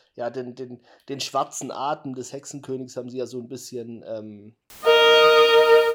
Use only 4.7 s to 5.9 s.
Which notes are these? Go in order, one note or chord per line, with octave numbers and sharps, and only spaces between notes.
A#4 D#5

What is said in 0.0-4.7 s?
ja den, den, den schwarzen Atem des Hexenkönigs haben sie ja so ein bisschen ähm,